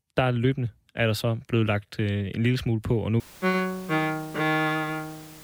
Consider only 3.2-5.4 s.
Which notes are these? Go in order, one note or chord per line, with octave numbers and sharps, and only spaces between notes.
F#3
D#3
D#3